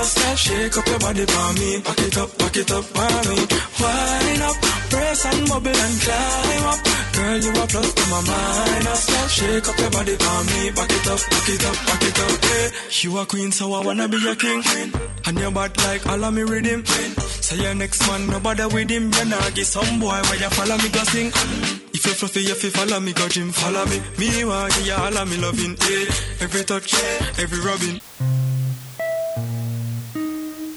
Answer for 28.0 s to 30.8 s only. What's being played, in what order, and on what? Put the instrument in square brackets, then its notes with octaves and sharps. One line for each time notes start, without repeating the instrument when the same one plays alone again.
[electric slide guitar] C3
E5
A#2
D#4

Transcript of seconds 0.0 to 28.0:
So shake up your body for me. Back it up, back it up for me. Wine up, brace and bubble and climb up. Girl, you a plus to my. So shake up your body for me. Back it up, back it up, back it up. Yeah. You a queen, so I wanna be your king. And your bad like all of me rhythm. Say your next man, nobody with him. You nah get some boy where you follow me go sing. You fluffy, you follow me, go gym, follow me. Me want you all of me loving, eh. Every touch, every rubbing.